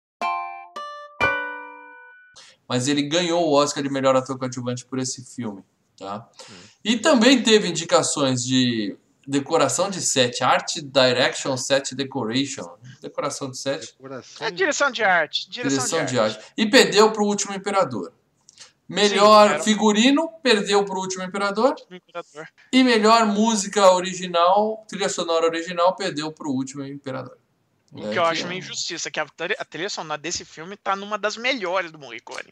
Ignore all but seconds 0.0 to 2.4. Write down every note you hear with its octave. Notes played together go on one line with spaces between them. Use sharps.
F4 G5 A5 C6
D5
D4 B4 C#5 A#5 D6 F#6 D7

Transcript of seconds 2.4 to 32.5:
Mas ele ganhou o Oscar de melhor ator coadjuvante por esse filme. Tá? E também teve indicações de decoração de set, art direction, set decoration. Decoração de set, Decoração É direção de arte. Direção, direção de, arte. E perdeu para o Último Imperador. Melhor Sim, figurino, perdeu para o Último Imperador. do Imperador. E melhor música original, trilha sonora original, perdeu para o Último Imperador. O É que eu acho que- uma injustiça, que a trilha, a trilha sonora desse filme tá numa das melhores do Morricone.